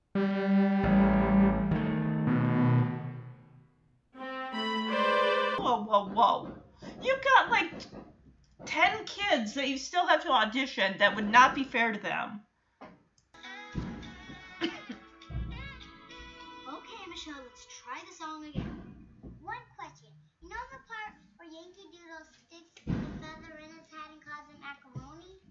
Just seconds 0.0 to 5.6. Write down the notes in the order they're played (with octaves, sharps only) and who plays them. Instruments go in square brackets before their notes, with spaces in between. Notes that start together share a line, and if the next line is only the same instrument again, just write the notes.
[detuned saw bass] G3
[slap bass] A1
D#3 A3
[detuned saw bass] B2
[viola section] C4
A3 B5
G#3 B4 C5 D5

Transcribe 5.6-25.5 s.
whoa whoa whoa you've got like 10 kids that you still have to audition that would not be fair to them Michelle, let's try the song again. One question. You know the part where Yankee Doodle sticks the feather in his hat and calls it macaroni?